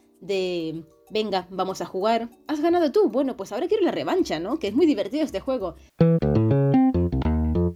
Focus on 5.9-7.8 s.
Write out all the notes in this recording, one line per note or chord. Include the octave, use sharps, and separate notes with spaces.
E3
D2
A2
C#3
C4
F2
C2
D#2
F2